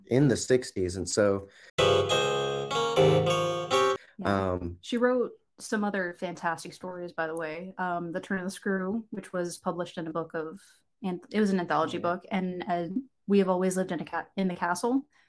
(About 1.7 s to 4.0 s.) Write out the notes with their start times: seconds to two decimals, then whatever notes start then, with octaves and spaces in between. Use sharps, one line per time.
1.79 G2 C#3 F3 B4 E5
2.09 C#2 C5 D#5 G#5
2.71 A#3 C#4
2.96 D#2 G#2 C3 D5
3.27 F3 C#5
3.71 C4 C#4 G4 C#5